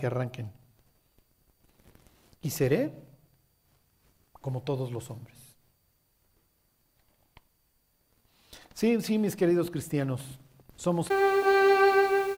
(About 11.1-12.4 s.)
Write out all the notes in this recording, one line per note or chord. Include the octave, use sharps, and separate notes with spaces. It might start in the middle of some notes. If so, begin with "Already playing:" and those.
Already playing: G4
G4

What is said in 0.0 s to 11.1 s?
que arranquen. Y seré como todos los hombres. Sí, sí, mis queridos cristianos, somos